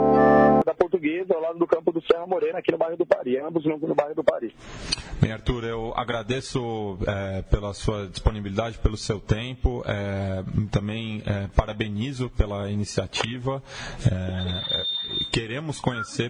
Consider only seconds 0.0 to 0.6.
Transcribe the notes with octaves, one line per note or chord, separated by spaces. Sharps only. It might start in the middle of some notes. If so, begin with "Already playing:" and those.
Already playing: D2 D3 A3 C4
E5
D5